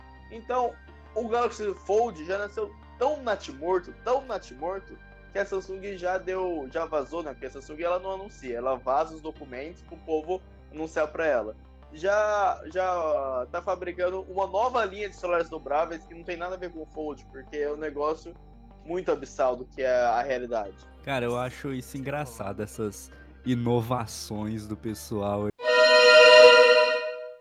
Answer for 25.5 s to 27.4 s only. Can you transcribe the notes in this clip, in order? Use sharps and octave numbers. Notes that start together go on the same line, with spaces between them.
B4 D#5 F6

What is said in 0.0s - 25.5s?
Então, o Galaxy Fold já nasceu tão natimorto, tão natimorto, que a Samsung já deu, já vazou, né? Porque a Samsung ela não anuncia, ela vaza os documentos pro povo anunciar para ela. Já já tá fabricando uma nova linha de celulares dobráveis que não tem nada a ver com o Fold, porque é um negócio muito abissal do que é a realidade. Cara, eu acho isso engraçado, essas inovações do pessoal.